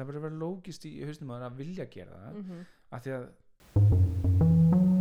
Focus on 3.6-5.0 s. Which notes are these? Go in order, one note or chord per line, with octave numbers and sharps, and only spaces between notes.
G#2
F#2
F#2
E3
F#3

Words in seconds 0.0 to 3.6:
það verður að vera lógist í hausnum að vilja gera það mm -hmm. af því að